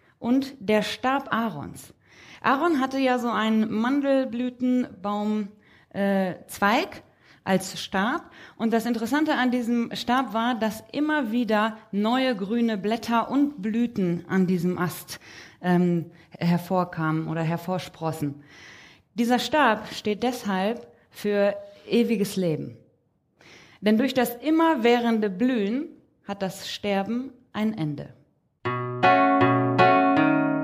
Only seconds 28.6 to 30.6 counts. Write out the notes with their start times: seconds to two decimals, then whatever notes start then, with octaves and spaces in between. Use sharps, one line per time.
28.65 B2
29.03 A3 C#4 F#4
29.41 B2
29.78 A3 C#4 F#4
30.17 D#3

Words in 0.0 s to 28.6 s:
und der Stab Aarons. Aaron hatte ja so einen Mandelblütenbaum äh, als Stab. Und das Interessante an diesem Stab war, dass immer wieder neue grüne Blätter und Blüten an diesem Ast ähm, hervorkamen oder hervorsprossen. Dieser Stab steht deshalb für ewiges Leben. Denn durch das immerwährende Blühen hat das Sterben ein Ende.